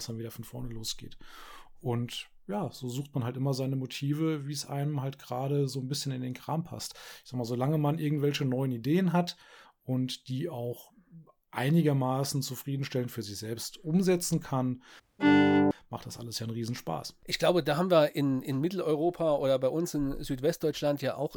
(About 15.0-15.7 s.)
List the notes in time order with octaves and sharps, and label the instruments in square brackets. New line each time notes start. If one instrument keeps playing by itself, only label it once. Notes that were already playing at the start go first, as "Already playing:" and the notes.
[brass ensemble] G2 D3 G3 [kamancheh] D4